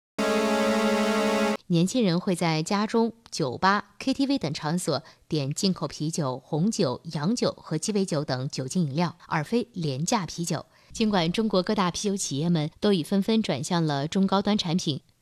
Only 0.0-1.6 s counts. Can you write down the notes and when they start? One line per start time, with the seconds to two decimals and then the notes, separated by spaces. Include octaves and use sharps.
0.18 G#3 A3 C#4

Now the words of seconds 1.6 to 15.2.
年轻人会在家中、酒吧、KTV 等场所点进口啤酒、红酒、洋酒和鸡尾酒等酒精饮料，而非廉价啤酒。尽管中国各大啤酒企业们都已纷纷转向了中高端产品，